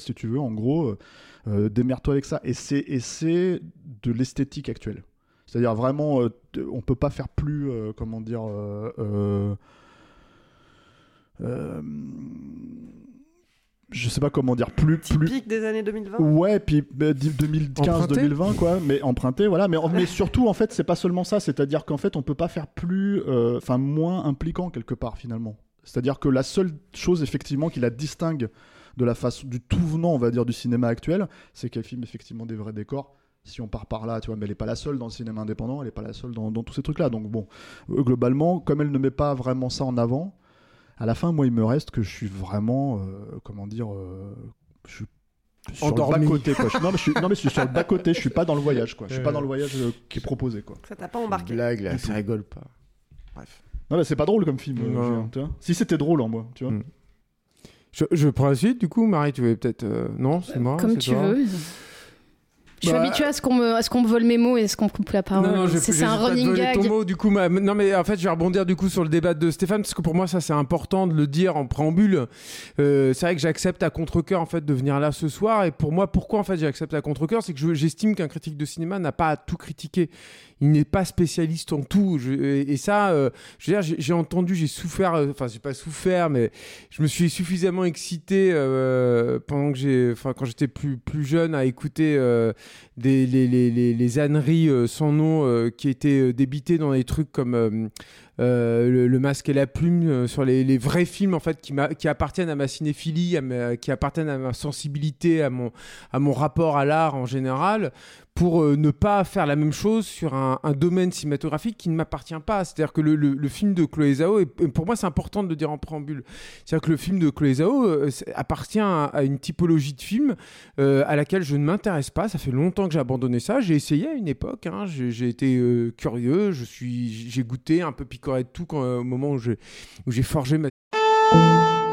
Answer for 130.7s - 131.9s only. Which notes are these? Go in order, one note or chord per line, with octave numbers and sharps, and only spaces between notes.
A4
E3 A#3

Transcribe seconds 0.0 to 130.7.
si tu veux, en gros, euh, euh, démerde-toi avec ça. Et c'est de l'esthétique actuelle. C'est-à-dire vraiment, euh, on peut pas faire plus, euh, comment dire, je sais pas comment dire, plus, plus, Typique des années 2020. Ouais, puis bah, di- 2015-2020, quoi, mais emprunté, voilà. Mais, mais surtout, en fait, c'est pas seulement ça, c'est-à-dire qu'en fait, on peut pas faire plus, euh, enfin, moins impliquant quelque part, finalement. C'est-à-dire que la seule chose, effectivement, qui la distingue de la face du tout venant, on va dire, du cinéma actuel, c'est qu'elle filme effectivement des vrais décors. Si on part par là, tu vois, mais elle est pas la seule dans le cinéma indépendant, elle est pas la seule dans, dans tous ces trucs-là. Donc bon, euh, globalement, comme elle ne met pas vraiment ça en avant, à la fin, moi, il me reste que je suis vraiment, euh, comment dire, euh, je suis sur Endormi. le bas côté quoi. Je, non mais je suis non mais je suis sur le bas côté, je suis pas dans le voyage quoi. Je suis pas dans le voyage euh, qui est proposé quoi. Ça t'a pas embarqué. Blague là, ça rigole pas. Bref. Non mais c'est pas drôle comme film. euh, tu vois. Si c'était drôle en moi, tu vois. Mm. Je, je prends la suite, du coup, Marie, tu veux peut-être. euh, Non, c'est moi. Comme c'est tu toi veux. Je suis Bah- habituée à ce qu'on me, à ce qu'on me vole mes mots et à ce qu'on me coupe la parole. Non, c'est un running gag. ton mot, du coup, ma- non, mais en fait, je vais rebondir du coup sur le débat de Stéphane, parce que pour moi, ça, c'est important de le dire en préambule. Euh, c'est vrai que j'accepte à contre-cœur, en fait, de venir là ce soir. Et pour moi, pourquoi, en fait, j'accepte à contre-cœur, c'est que je- j'estime qu'un critique de cinéma n'a pas à tout critiquer. Il n'est pas spécialiste en tout. Je- et, ça, euh, je veux dire, j'ai entendu, j'ai souffert, euh, enfin, j'ai pas souffert, mais je me suis suffisamment excité euh, pendant que j'ai, enfin, quand j'étais plus, plus jeune à écouter euh, des, les, les, les, les âneries euh, sans nom euh, qui étaient euh, débitées dans des trucs comme euh, euh, le, le masque et la plume euh, sur les, vrais films en fait qui, appartiennent à ma cinéphilie, qui appartiennent à ma sensibilité, à mon, rapport à l'art en général, pour euh, ne pas faire la même chose sur un, domaine cinématographique qui ne m'appartient pas. C'est-à-dire que le, film de Chloé Zhao, pour moi c'est important de le dire en préambule, c'est-à-dire que le film de Chloé Zhao euh, appartient à, une typologie de film euh, à laquelle je ne m'intéresse pas. Ça fait longtemps que j'ai abandonné ça. J'ai essayé à une époque. hein. J'ai été euh, curieux. J'ai goûté un peu picoré de tout quand, euh, au moment où j'ai forgé ma